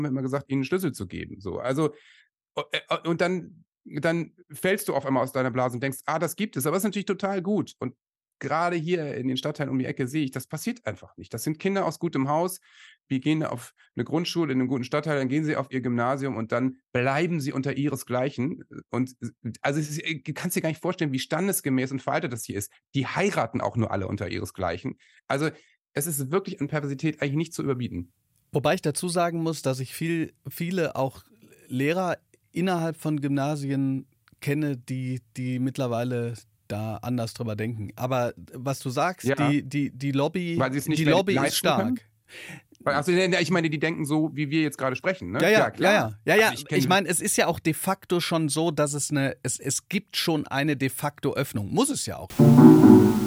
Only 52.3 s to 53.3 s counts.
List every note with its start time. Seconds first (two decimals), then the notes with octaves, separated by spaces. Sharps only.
52.39 A#2 D3
52.58 B2 D#3
52.83 G#2 B2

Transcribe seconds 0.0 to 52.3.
mir immer gesagt, ihnen Schlüssel zu geben. So, also äh, und dann dann fällst du auf einmal aus deiner Blase und denkst, ah, das gibt es, aber es ist natürlich total gut. Und gerade hier in den Stadtteilen um die Ecke sehe ich, das passiert einfach nicht. Das sind Kinder aus gutem Haus, die gehen auf eine Grundschule in einem guten Stadtteil, dann gehen sie auf ihr Gymnasium und dann bleiben sie unter ihresgleichen. Und also ist, du kannst dir gar nicht vorstellen, wie standesgemäß und veraltet das hier ist. Die heiraten auch nur alle unter ihresgleichen. Also es ist wirklich an Perversität eigentlich nicht zu überbieten. Wobei ich dazu sagen muss, dass ich viel, viele auch Lehrer innerhalb von Gymnasien kenne, die, die mittlerweile da anders drüber denken. Aber was du sagst, ja. die, die, die Lobby, die Lobby ist stark. Können? Also ich meine, die denken so, wie wir jetzt gerade sprechen, ne? Ja, ja, ja, klar. ja, ja. ja, ja. Also ich, ich meine, es ist ja auch de facto schon so, dass es eine, es, es gibt schon eine de facto Öffnung. Muss es ja auch.